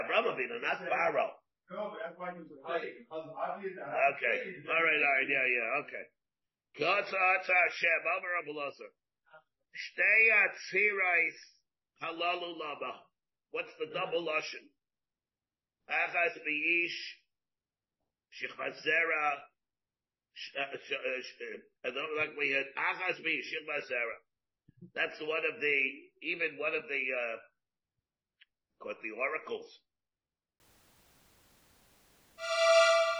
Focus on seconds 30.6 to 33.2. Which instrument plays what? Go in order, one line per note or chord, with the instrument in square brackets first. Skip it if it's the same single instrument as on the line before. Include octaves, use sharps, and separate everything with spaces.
[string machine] E5 D6 F6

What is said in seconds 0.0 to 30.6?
Abraham Avinu, not Pharaoh. No, but that's why he was a Because Abba Yadati. Okay, all right, all right, yeah, yeah, okay. Kata ata Hashem, Amar Abulazar. Shtei atzirais halalu laba. What's the double lashon? Achas beish, shichazera, I don't like we had achas shichazera. That's one of the, even one of the, uh, called the oracles,